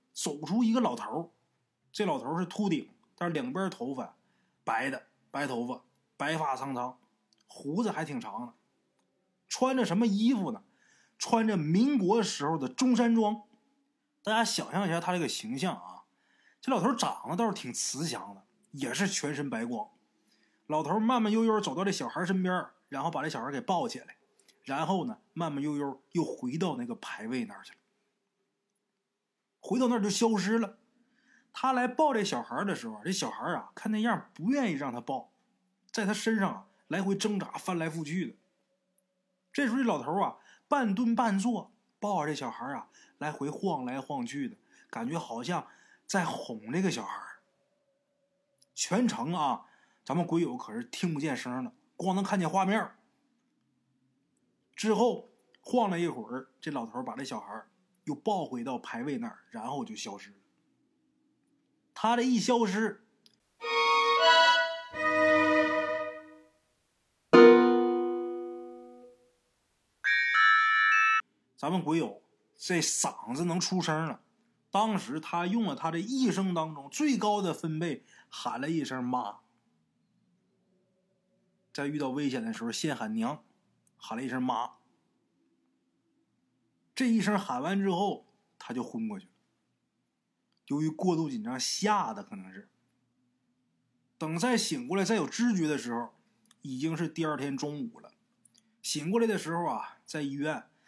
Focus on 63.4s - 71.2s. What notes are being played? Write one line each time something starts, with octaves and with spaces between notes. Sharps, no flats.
A#4 C#6 D#6
E5 B5 F#6 G#6
D#4 B4 D#5
B3 F4 A#4
G6 G#6 A#6 C#7 D7
E6 F#6 G6 A6
E7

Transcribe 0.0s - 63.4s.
走出一个老头这老头是秃顶，但是两边头发白的，白头发，白发苍苍，胡子还挺长的。穿着什么衣服呢？穿着民国时候的中山装。大家想象一下他这个形象啊，这老头长得倒是挺慈祥的，也是全身白光。老头慢慢悠悠走到这小孩身边，然后把这小孩给抱起来，然后呢，慢慢悠悠又回到那个牌位那儿去了。回到那儿就消失了。他来抱这小孩的时候，这小孩啊，看那样不愿意让他抱，在他身上啊来回挣扎，翻来覆去的。这时候这老头啊，半蹲半坐，抱着这小孩啊，来回晃来晃去的，感觉好像在哄这个小孩。全程啊，咱们鬼友可是听不见声的，光能看见画面。之后晃了一会儿，这老头把这小孩。又抱回到牌位那儿，然后就消失了。他这一消失，